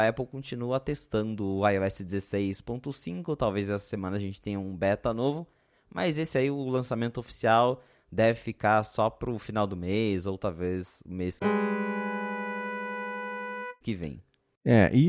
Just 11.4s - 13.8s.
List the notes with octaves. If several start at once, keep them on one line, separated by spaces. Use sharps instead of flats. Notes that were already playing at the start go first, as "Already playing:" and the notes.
G3 G#3 B4